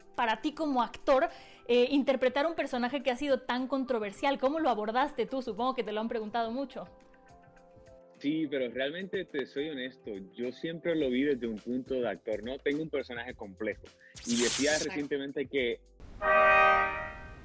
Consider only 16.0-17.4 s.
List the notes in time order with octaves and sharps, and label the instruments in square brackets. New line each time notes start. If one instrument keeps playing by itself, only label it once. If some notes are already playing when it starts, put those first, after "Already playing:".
[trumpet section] G3 A#3 D#4 G4 D#5